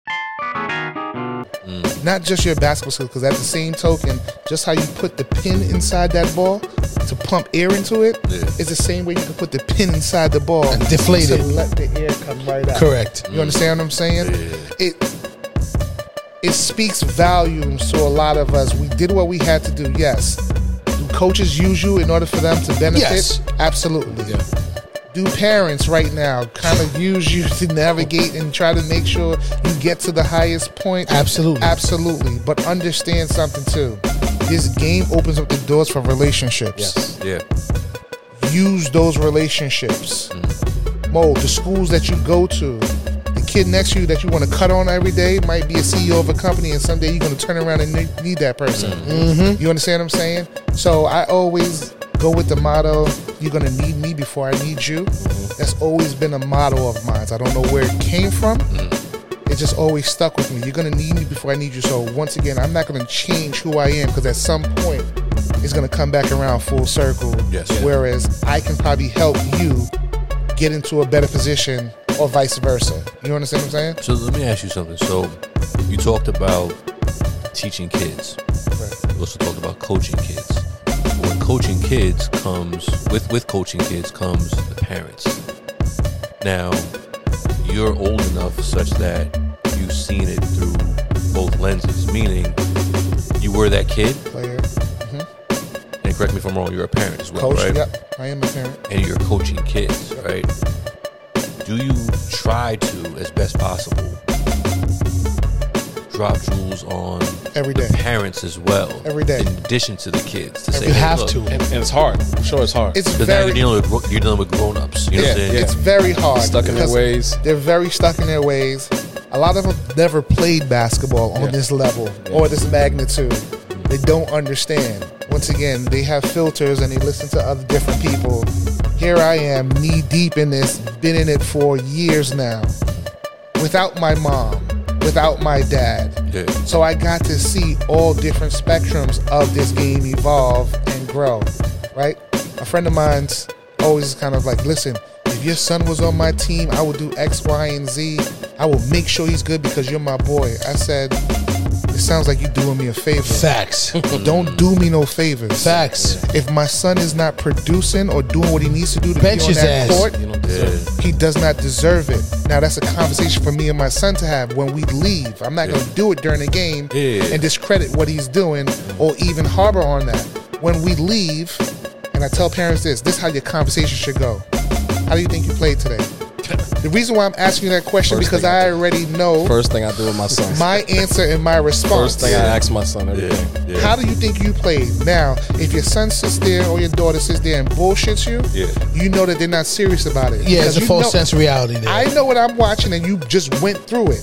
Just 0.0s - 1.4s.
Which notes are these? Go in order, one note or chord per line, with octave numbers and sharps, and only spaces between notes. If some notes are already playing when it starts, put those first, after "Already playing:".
A5 C6
B3 D5
E2 A3 B3 G#4 C#5 E5
D#3 B3 F#4 F5 G#5 A#5
D#4 G4 G#4
B2 D3 F4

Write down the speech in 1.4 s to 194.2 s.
Mm. Not just your basketball skills, because at the same token, just how you put the pin inside that ball to pump air into it is Yeah. the same way you can put the pin inside the ball And deflate to it. let the air come right out. Correct. You understand what I'm saying? Yeah. It it speaks volumes to a lot of us. We did what we had to do. Yes. Do coaches use you in order for them to benefit? Yes. Absolutely. Do parents right now kind of use you to navigate and try to make sure you get to the highest point? Absolutely. Absolutely. But understand something too. This game opens up the doors for relationships Yes. Yeah. use those relationships. Mo, the schools that you go to, the kid next to you that you want to cut on every day might be a CEO of a company, and someday you're going to turn around and need that person. Mm-hmm. You understand what I'm saying? So I always go with the motto: "You're going to need me before I need you." That's always been a motto of mine. I don't know where it came from. Mm. It just always stuck with me. You're gonna need me before I need you. So once again, I'm not gonna change who I am because at some point it's gonna come back around full circle. Yes. Whereas I can probably help you get into a better position or vice versa. You understand what I'm saying? So let me ask you something. So you talked about teaching kids. You also talked about coaching kids. When coaching kids comes with with coaching kids comes the parents. Now you're old enough such that you've seen it through both lenses, meaning you were that kid, Player, mm-hmm. and correct me if I'm wrong, you're a parent as well, coach. right? Yep, I am a parent. and you're coaching kids, right? Do you try to, as best possible, drop jewels on Every the parents as well? Every day. in addition to the kids, to say You hey, have look, to. And, and it's hard. I'm sure it's hard. It's Because now very you're dealing with gro- you're dealing with grown ups. You know what I'm Yeah, saying? yeah. It's very hard. Stuck in their ways. They're very stuck in their ways. A lot of them never played basketball on Yeah. this level or this magnitude. They don't understand. Once again, they have filters and they listen to other different people. Here I am, knee deep in this, been in it for years now, without my mom, without my dad. Yeah. So I got to see all different spectrums of this game evolve and grow, right? A friend of mine's always kind of like, listen, if your son was on my team, I would do X, Y, and Z. I will make sure he's good because you're my boy. I said, it sounds like you're doing me a favor. Facts. Don't do me no favors. Facts. If my son is not producing or doing what he needs to do to Bench be on his that ass. court, you don't deserve it. he does not deserve it. Now that's a conversation for me and my son to have when we leave. I'm not going to do it during the game Yeah. and discredit what he's doing or even harbor on that. When we leave, and I tell parents this, this is how your conversation should go. How do you think you played today? The reason why I'm asking you that question First because I I already know First thing I do with my son. my answer and my response. First thing I ask my son every day. Yeah, yeah. How do you think you played? Now, if your son sits there or your daughter sits there and bullshits you, Yeah. you know that they're not serious about it. Yeah, it's a you false know- sense of reality there. I know what I'm watching, and you just went through it.